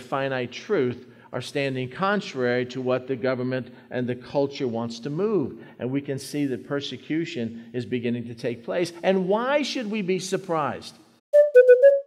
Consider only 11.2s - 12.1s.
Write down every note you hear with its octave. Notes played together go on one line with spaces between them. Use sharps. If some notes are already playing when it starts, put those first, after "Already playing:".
D5
B4
B4
C#5